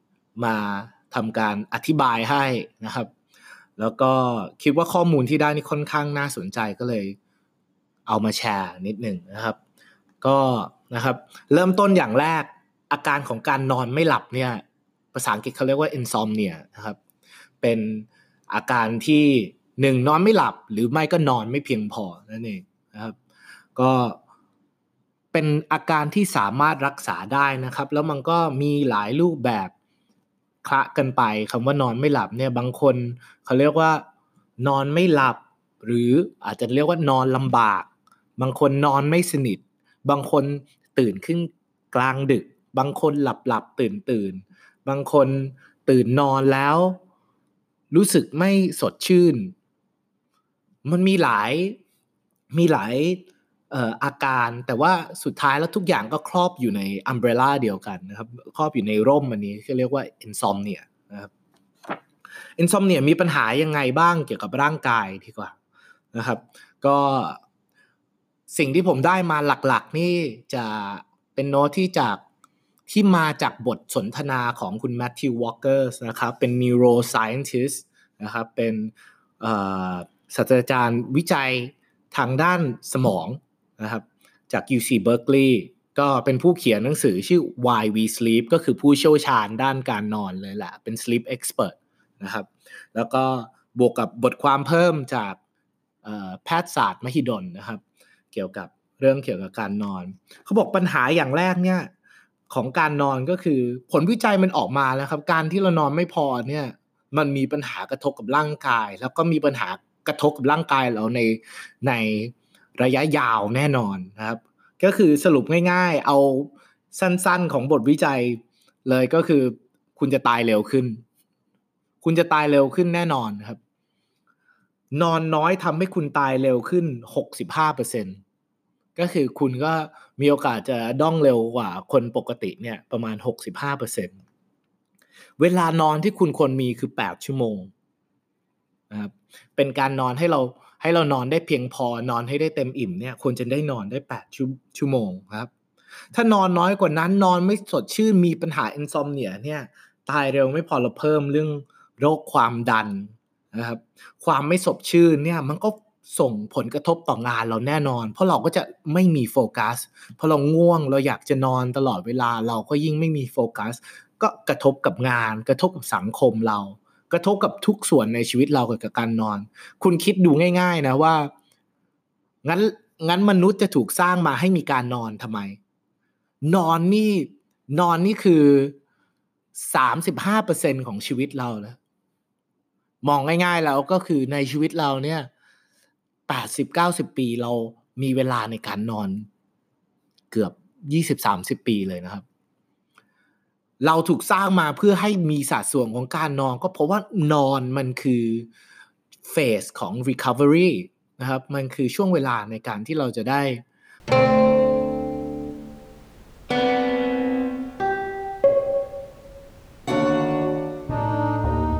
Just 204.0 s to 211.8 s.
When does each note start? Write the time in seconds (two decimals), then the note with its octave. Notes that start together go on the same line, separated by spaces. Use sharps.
204.08 D2 C4
206.50 B3 C4 D5
207.80 G4
208.44 C#5
209.87 D#2 D3 D4 F#4 F#5
210.89 A2 D4 D#4
211.44 D#2 D#4